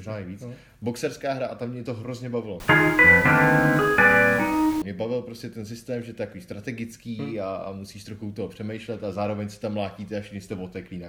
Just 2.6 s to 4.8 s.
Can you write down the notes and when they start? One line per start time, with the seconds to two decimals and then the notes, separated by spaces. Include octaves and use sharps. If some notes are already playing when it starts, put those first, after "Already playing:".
2.69 D#3 D#4 F4 G#4
2.99 F2 B4
3.25 D3 D#3 A3 A#3 C4 B4
3.79 G#4
3.98 A#2 G3 C4 B4 D5 G#5
4.40 D#4